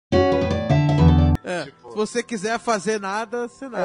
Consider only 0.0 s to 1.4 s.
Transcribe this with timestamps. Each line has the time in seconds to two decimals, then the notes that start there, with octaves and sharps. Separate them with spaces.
0.12 C#4 F#4
0.32 B4
0.41 A2
0.50 D5
0.70 D3 E5
0.89 E5
0.98 E2 B4
1.08 A4
1.18 D5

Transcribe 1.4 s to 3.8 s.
É, Tipo, se você quiser fazer nada, você nada.